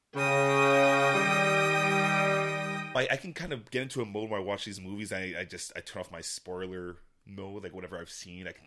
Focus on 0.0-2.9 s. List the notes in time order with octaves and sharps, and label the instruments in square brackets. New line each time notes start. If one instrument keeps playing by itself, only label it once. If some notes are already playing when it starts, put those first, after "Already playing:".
[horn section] C#3 [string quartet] G5 D#6 A#6
[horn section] D#3 G3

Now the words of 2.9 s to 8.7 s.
I, I can kind of get into a mode where I watch these movies. I, I just I turn off my spoiler mode, like whatever I've seen, I can